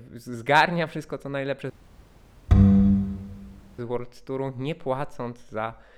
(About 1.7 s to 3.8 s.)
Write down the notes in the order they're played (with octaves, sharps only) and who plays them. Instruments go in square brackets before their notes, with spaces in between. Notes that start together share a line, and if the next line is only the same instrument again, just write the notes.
[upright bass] G2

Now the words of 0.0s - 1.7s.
zgarnia wszystko co najlepsze